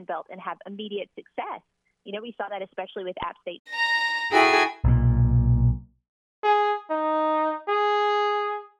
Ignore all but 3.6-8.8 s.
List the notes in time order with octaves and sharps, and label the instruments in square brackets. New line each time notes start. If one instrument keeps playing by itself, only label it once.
[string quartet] A#5 A#6
E4 F#4 G#4 A4 G5 G#5
[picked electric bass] B1 A#2
[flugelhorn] G#4
D#4
G#4